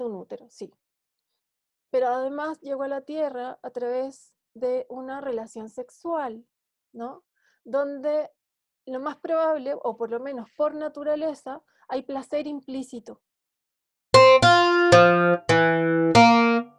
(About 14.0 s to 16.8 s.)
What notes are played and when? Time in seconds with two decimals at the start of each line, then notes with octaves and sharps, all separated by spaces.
14.14 C4
14.42 F4
14.92 F3
15.49 E3
16.15 A#3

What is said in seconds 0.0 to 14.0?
de un útero, sí. Pero además llegó a la Tierra a través de una relación sexual, ¿no? Donde lo más probable, o por lo menos por naturaleza, hay placer implícito,